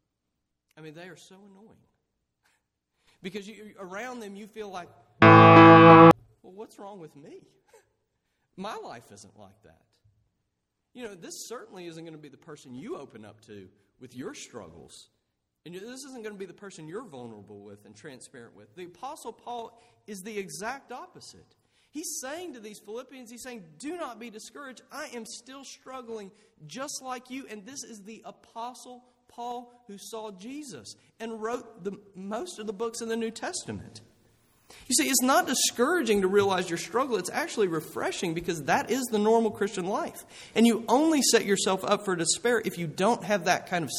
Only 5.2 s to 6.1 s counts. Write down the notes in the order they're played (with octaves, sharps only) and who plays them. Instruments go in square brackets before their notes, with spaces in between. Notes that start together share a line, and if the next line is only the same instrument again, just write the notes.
[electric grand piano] A2 [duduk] E3
[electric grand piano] E4
E4